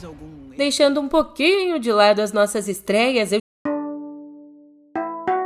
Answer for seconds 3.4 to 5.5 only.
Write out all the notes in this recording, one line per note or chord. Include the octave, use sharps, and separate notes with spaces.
D4
E4
F#4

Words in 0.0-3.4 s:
algum. Deixando um pouquinho de lado as nossas estreias, eu